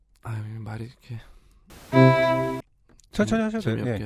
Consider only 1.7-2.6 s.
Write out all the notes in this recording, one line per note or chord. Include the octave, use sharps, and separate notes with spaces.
C3 E4